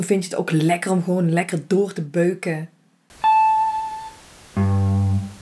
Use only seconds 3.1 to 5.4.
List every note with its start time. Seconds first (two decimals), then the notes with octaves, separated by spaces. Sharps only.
3.24 A5
4.57 G2